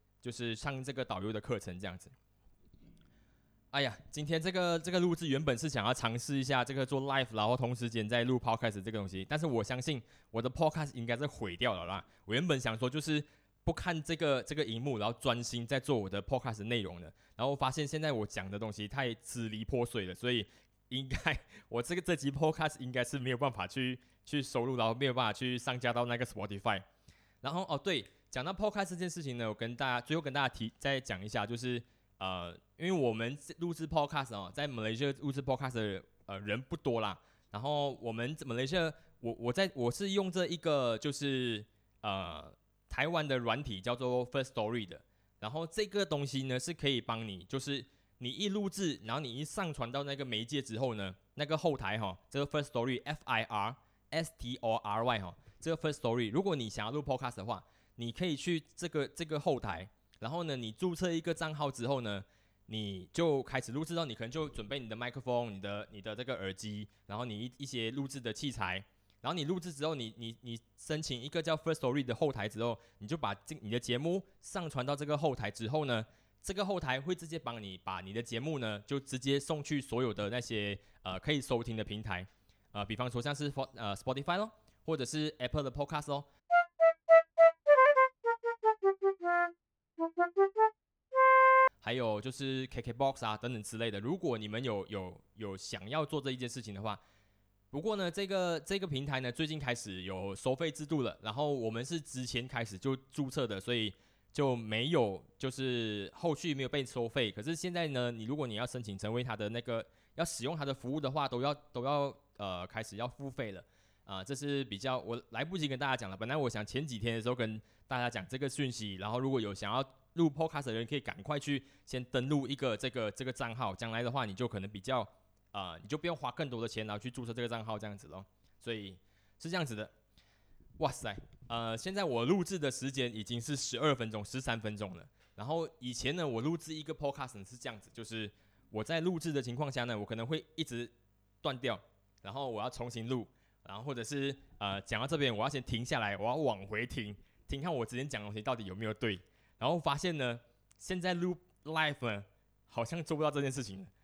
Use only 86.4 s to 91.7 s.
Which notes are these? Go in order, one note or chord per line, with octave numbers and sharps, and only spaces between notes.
F5
E5
E5
E5
D5
C5
D5
C5
A#4
A#4
A4
G4
G4
F4
E4
F4
G4
A4
C5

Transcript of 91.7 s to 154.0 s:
还有就是 KKBOX 啊等等之类的，如果你们有有有想要做这一件事情的话，不过呢，这个这个平台呢最近开始有收费制度了，然后我们是之前开始就注册的，所以就没有就是后续没有被收费。可是现在呢，你如果你要申请成为他的那个要使用他的服务的话，都要都要呃开始要付费了啊，这是比较我来不及跟大家讲了。本来我想前几天的时候跟大家讲这个讯息，然后如果有想要。录 Podcast 的人可以赶快去先登录一个这个这个账号，将来的话你就可能比较 啊，你就不用花更多的钱然后去注册这个账号这样子咯。所以是这样子的。哇塞，呃，现在我录制的时间已经是十二分钟、十三分钟了。然后以前呢，我录制一个 Podcast 是这样子，就是 我在录制的情况下呢，我可能会一直断掉，然后我要重新录，然后或者是呃讲到这边，我要先停下来，我要往回听，听看我之前讲的东西到底有没有对。然后发现呢，现在录 live 呢，好像做不到这件事情了。